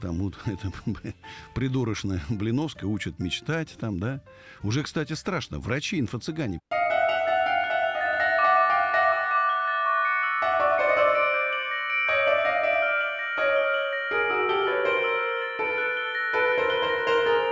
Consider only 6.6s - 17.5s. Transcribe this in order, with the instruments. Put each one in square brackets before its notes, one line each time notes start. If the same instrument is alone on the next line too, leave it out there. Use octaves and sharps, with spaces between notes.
[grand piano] D#5 F5 [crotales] C#7
[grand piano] E5 F#5 [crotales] F#6
[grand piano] E5 F#5 [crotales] F7
[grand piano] E5 F#5 [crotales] A6
[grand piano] F5 G5 [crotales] C#7
[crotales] F#6
[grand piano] E5 F#5
[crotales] F7
[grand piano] D#5 F5
[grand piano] E5 [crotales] A6
[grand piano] F5
[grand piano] E5 F#5 [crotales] A#6
[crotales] D6
[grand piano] E5 F#5
[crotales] D6
[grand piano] F5 G5
[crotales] F#6
[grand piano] E5 F#5 [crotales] A#6
[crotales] D6
D6
F#6
A6
C#6
C#7
E6
[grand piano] E5 F#5 [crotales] A6
[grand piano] D5 E5 [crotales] C#6
[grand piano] C5 D5 [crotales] C#7
[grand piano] D#5
[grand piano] C5 D5 [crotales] E6
[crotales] D7
G6
F#7
A#6
D7
[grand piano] C#5 D#5 [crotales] G6
[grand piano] D5 E5 [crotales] F#7
[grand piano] D#5 F5 [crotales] A#6
[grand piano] D5 E5 [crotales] D7
[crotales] F6
F#7
A#6
[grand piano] C#5 D#5 [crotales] D7
[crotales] F6
F#7
A#6
[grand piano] G#4 A#4 [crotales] D7
[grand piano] F#4 G#4 [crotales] E6
[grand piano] G4 A4 [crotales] G7
[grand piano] B4 C#5 [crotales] A6
[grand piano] A#4 C5 [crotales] D7
[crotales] E6
G7
A6
[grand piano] A4 B4 [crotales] D7
[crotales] F#6
G7
A#6
[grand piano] A4 B4 [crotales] D7
[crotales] F#6
[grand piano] A#4 C5
[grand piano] B4 [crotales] G7
[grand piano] A#4 C5
[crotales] A#6
[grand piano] A#4 C5 [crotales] F7
[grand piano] G#4 A#4 [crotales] A6